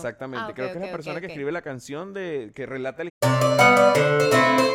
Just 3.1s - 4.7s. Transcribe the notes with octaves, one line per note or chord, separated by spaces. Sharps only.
C3 D5
D5
G3 B3 F#5
D5
D3 C5
C5
A3 C4 E4 B4
C5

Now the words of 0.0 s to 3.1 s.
Exactamente, Ah, creo que es la persona que escribe la canción de que relata la